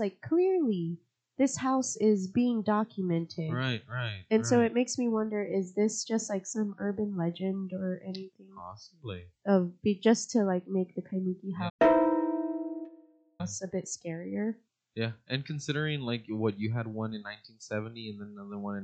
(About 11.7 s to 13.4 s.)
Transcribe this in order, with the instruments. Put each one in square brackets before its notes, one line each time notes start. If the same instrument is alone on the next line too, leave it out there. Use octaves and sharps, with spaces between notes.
[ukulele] D#4 E4 C5 [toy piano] B4 E5